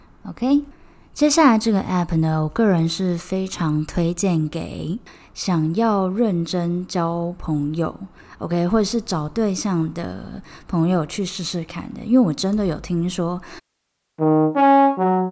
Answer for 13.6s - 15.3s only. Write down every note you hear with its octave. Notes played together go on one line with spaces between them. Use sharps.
D#3
C#4
F#3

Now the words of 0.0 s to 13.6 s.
OK，接下来这个 App 呢，我个人是非常推荐给 想要认真交朋友。OK，或者是找对象的朋友去试试看的，因为我真的有听说